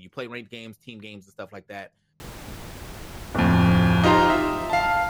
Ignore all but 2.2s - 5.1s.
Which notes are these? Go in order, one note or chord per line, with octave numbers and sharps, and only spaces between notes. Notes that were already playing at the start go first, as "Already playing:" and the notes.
D1 F2
D#4 F4 G4 C5 A#5
E5
F5 A5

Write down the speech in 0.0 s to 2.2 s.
you play ranked games, team games and stuff like that.